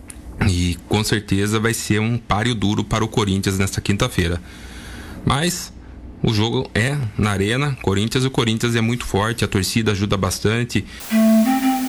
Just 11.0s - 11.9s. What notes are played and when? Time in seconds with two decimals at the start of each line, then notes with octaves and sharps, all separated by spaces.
11.11 A3
11.45 C4
11.62 C4